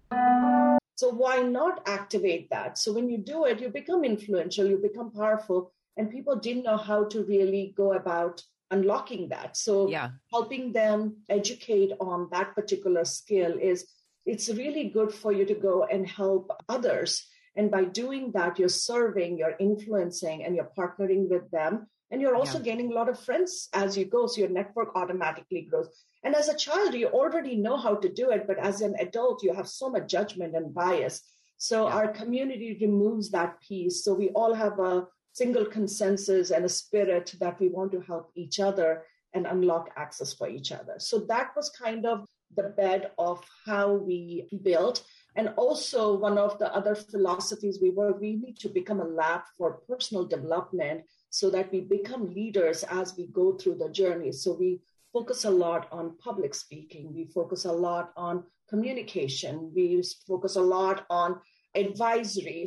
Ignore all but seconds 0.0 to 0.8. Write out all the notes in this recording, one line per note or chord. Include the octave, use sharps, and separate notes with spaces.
B3
B3
D4
D4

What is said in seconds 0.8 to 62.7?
So why not activate that? So when you do it, you become influential, you become powerful, and people didn't know how to really go about unlocking that so yeah. helping them educate on that particular skill is it's really good for you to go and help others and by doing that you're serving you're influencing and you're partnering with them and you're also yeah. gaining a lot of friends as you go so your network automatically grows and as a child you already know how to do it but as an adult you have so much judgment and bias so yeah. our community removes that piece so we all have a single consensus and a spirit that we want to help each other and unlock access for each other. So that was kind of the bed of how we built. And also, one of the other philosophies we were, we need to become a lab for personal development so that we become leaders as we go through the journey. So we focus a lot on public speaking. We focus a lot on communication. We focus a lot on advisory.